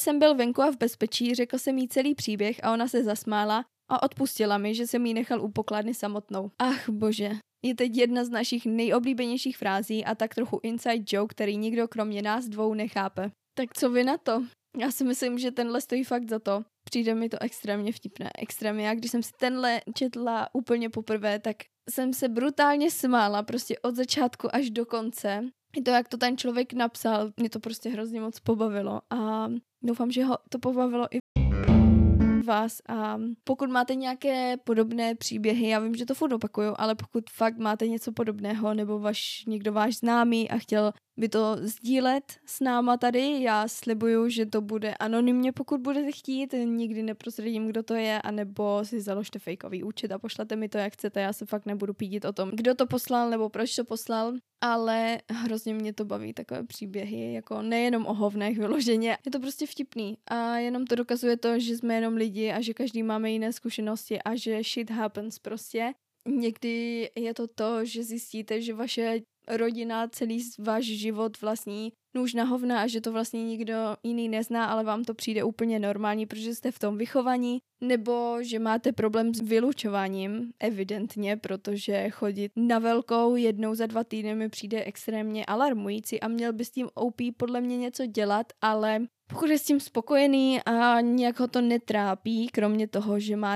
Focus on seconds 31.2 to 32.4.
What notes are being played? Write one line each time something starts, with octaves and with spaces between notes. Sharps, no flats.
C2
G2
B1 E2 A2 G3 A3
A3 C#4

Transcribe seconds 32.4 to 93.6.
vás a pokud máte nějaké podobné příběhy, já vím, že to furt opakuju, ale pokud fakt máte něco podobného nebo vaš, někdo váš známý a chtěl by to sdílet s náma tady. Já slibuju, že to bude anonymně, pokud budete chtít. Nikdy neprozradím, kdo to je, anebo si založte fejkový účet a pošlete mi to, jak chcete. Já se fakt nebudu pídit o tom, kdo to poslal nebo proč to poslal. Ale hrozně mě to baví, takové příběhy, jako nejenom o hovnech vyloženě. Je to prostě vtipný a jenom to dokazuje to, že jsme jenom lidi a že každý máme jiné zkušenosti a že shit happens prostě. Někdy je to to, že zjistíte, že vaše rodina celý váš život vlastní nůž na hovna a že to vlastně nikdo jiný nezná, ale vám to přijde úplně normální, protože jste v tom vychovaní, nebo že máte problém s vylučováním, evidentně, protože chodit na velkou jednou za dva týdny mi přijde extrémně alarmující a měl by s tím OP podle mě něco dělat, ale pokud je s tím spokojený a nějak ho to netrápí, kromě toho, že má